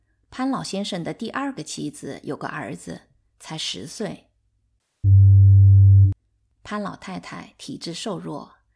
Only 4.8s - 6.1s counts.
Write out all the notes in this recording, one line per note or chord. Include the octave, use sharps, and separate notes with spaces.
G2